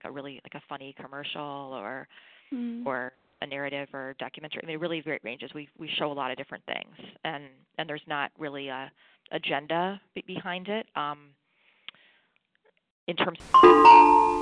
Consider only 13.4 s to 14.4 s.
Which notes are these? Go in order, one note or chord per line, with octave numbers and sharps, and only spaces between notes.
C6
D4 F4 A4 B5
A#5
A5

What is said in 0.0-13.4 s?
a really like a funny commercial or mm. or a narrative or documentary. I mean, it really great ranges. We we show a lot of different things, and and there's not really a agenda behind it. Um, in terms